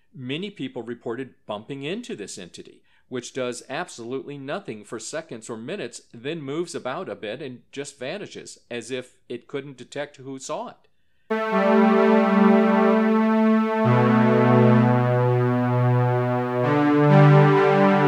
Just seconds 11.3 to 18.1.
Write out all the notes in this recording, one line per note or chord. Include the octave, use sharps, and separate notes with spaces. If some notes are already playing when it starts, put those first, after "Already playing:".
Already playing: A3
G3
A3
B2
B2
D3
G3
G3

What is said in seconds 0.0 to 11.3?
many people reported bumping into this entity, which does absolutely nothing for seconds or minutes, then moves about a bit and just vanishes, as if it couldn't detect who saw it.